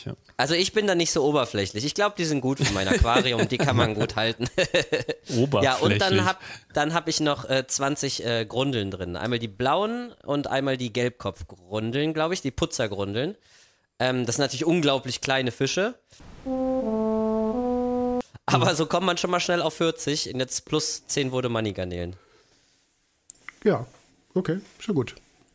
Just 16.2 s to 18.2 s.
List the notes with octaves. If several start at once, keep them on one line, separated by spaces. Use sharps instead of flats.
C4
A3
B3